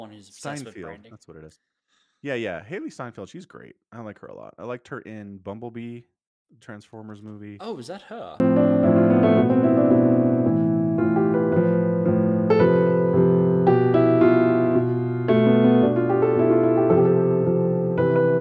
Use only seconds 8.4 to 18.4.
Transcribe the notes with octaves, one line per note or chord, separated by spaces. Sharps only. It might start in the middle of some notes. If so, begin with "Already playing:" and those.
Already playing: A2 F3 C4
D4
A2 F3 E4
F4
B3
A3
B2 B3
C4
E4
D4
B2 E4
A2 E3
A2 E3 F4
G4
B4
A2 F3 B4
A2 F3
A4
C3 F3 B4
C3 F3
B2 G4
E4
B2 F4
B2
B2 A3
B3
B3
B2 D4
F4
G4
A4
B2 E4
F4
E4
G4
C3 F3 A4
G4
A4
C3 F3
C3 E3 B4
B4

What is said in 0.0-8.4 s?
one who's obsessed with Steinfeld. branding. That's what it is. Yeah, yeah. Hailee Steinfeld. She's great. I like her a lot. I liked her in Bumblebee, Transformers movie. Oh, is that her?